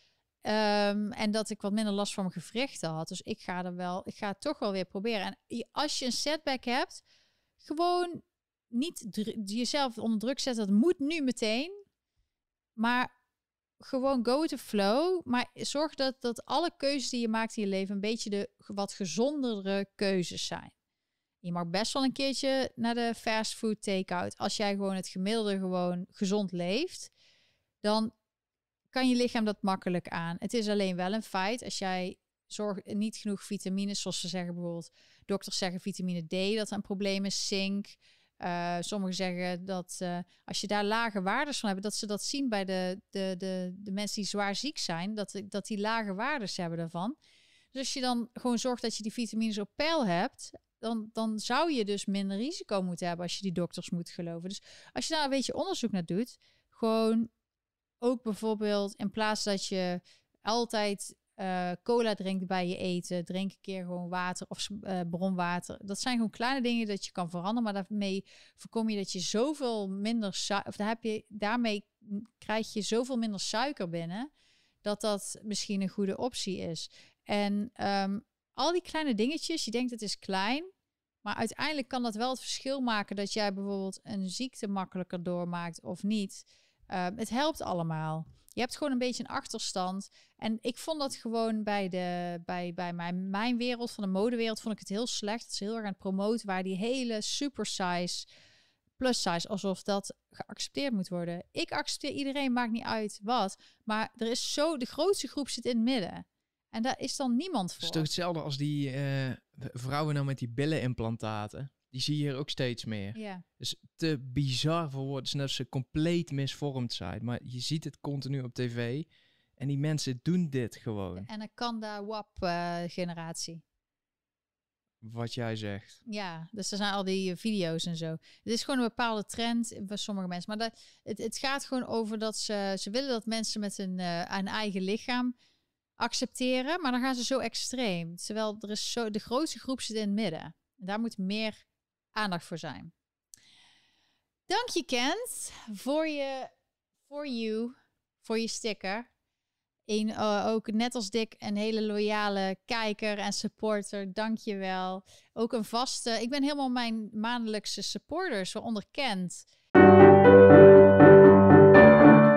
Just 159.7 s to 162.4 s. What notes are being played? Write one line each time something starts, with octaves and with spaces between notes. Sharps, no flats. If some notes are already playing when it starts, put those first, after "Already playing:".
G2 F#4
D3 G3 G4
G2 B4
D3 G3
G2
D3 G3
G2
D3 G3
D2 D5
D3 A3 D4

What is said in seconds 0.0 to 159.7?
Ehm, en dat ik wat minder last van mijn gewrichten had. Dus ik ga er wel, ik ga het toch wel weer proberen. En als je een setback hebt, gewoon niet jezelf onder druk zetten. Dat moet nu meteen. Maar gewoon go the flow. Maar zorg dat, dat alle keuzes die je maakt in je leven een beetje de wat gezondere keuzes zijn. Je mag best wel een keertje naar de fast food takeout. Als jij gewoon het gemiddelde gewoon gezond leeft, dan kan je lichaam dat makkelijk aan. Het is alleen wel een feit als jij zorg niet genoeg vitamines, zoals ze zeggen bijvoorbeeld, dokters zeggen vitamine D dat een probleem is, zink. Uh, sommigen zeggen dat uh, als je daar lage waardes van hebt, dat ze dat zien bij de, de, de, de mensen die zwaar ziek zijn, dat, dat die lage waardes hebben daarvan. Dus als je dan gewoon zorgt dat je die vitamines op peil hebt, dan, dan zou je dus minder risico moeten hebben als je die dokters moet geloven. Dus als je daar een beetje onderzoek naar doet, gewoon ook bijvoorbeeld in plaats dat je altijd uh, cola drinkt bij je eten, drink een keer gewoon water of uh, bronwater. Dat zijn gewoon kleine dingen dat je kan veranderen, maar daarmee voorkom je dat je zoveel minder of daar heb je, daarmee krijg je zoveel minder suiker binnen, dat dat misschien een goede optie is. En um, al die kleine dingetjes, je denkt het is klein, maar uiteindelijk kan dat wel het verschil maken dat jij bijvoorbeeld een ziekte makkelijker doormaakt of niet. Uh, het helpt allemaal. Je hebt gewoon een beetje een achterstand. En ik vond dat gewoon bij, de, bij, bij mijn, mijn wereld, van de modewereld, vond ik het heel slecht. Dat ze heel erg aan het promoten waar die hele super size, plus size, alsof dat geaccepteerd moet worden. Ik accepteer iedereen, maakt niet uit wat. Maar er is zo, de grootste groep zit in het midden. En daar is dan niemand voor. Het is toch hetzelfde als die uh, vrouwen nou met die billenimplantaten. Die zie je hier ook steeds meer. Ja. Dus te bizar voor woorden. Is net ze compleet misvormd zijn. Maar je ziet het continu op tv. En die mensen doen dit gewoon. En een Kanda WAP uh, generatie. Wat jij zegt. Ja, dus er zijn al die video's en zo. Het is gewoon een bepaalde trend bij sommige mensen. Maar dat, het, het gaat gewoon over dat ze, ze willen dat mensen met een, uh, een eigen lichaam accepteren, maar dan gaan ze zo extreem. Terwijl er is zo, de grootste groep zit in het midden. En daar moet meer aandacht voor zijn. Dank je Kent voor je voor you voor je sticker. Een, uh, ook net als Dick een hele loyale kijker en supporter. Dank je wel. Ook een vaste. Ik ben helemaal mijn maandelijkse supporters, waaronder Kent